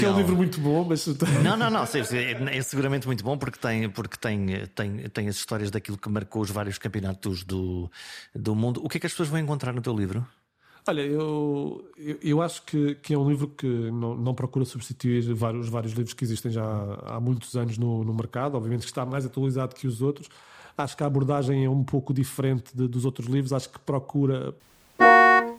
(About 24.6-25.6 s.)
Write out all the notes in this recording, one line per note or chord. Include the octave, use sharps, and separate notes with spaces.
A#3 F4 F#4 A#4